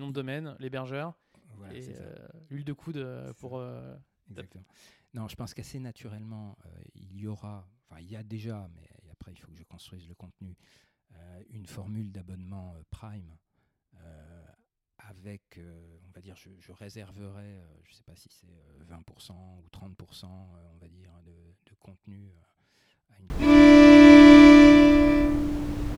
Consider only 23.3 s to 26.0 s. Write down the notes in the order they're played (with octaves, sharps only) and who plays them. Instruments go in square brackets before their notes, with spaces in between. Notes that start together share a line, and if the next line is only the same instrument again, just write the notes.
[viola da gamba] D4 E4 D5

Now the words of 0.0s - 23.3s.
nom de domaine, l'hébergeur Voilà, et euh, l'huile de coude euh, pour. euh, Exactement. Non, je pense qu'assez naturellement, euh, il y aura, enfin il y a déjà, mais après il faut que je construise le contenu, euh, une formule d'abonnement euh, Prime euh, avec, euh, on va dire, je, je réserverai, euh, je ne sais pas si c'est euh, 20% ou 30%, euh, on va dire, de, de contenu euh, à une